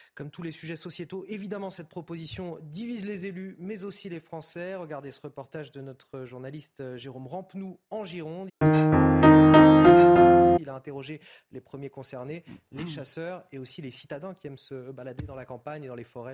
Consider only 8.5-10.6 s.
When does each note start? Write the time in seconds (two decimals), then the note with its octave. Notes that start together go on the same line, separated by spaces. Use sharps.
8.61 D#3
8.92 F2
9.23 D#3 D#4
9.54 F2 D#4
9.84 F3 F4
10.16 F2 F4